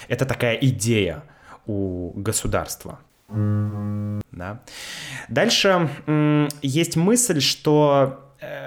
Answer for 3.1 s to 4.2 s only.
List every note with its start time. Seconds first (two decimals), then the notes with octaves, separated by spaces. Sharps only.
3.30 G#2
3.73 G#2